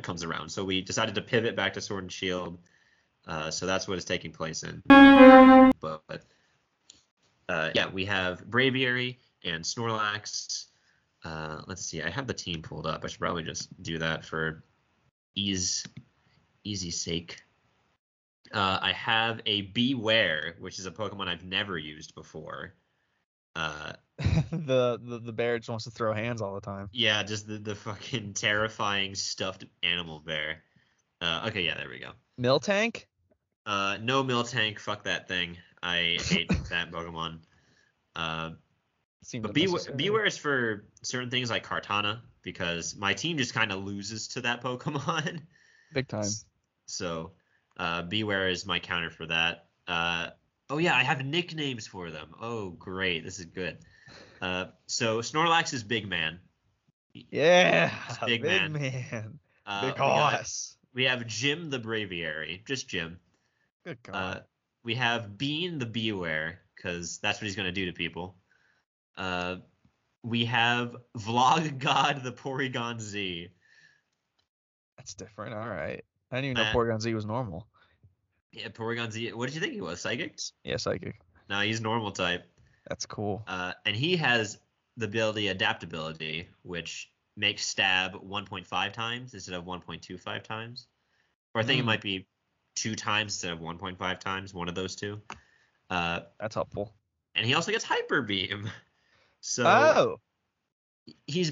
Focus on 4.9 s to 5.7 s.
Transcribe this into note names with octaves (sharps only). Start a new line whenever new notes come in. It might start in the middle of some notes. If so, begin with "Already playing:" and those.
Already playing: C#4
C4